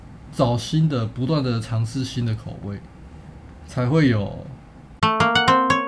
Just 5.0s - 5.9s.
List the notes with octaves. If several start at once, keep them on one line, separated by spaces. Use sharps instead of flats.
A3
A#3
F#5
C4
C#5